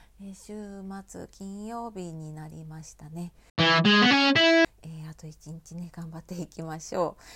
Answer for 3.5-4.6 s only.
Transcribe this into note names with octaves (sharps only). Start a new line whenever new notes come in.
E3
G#3
B3
C#4
E4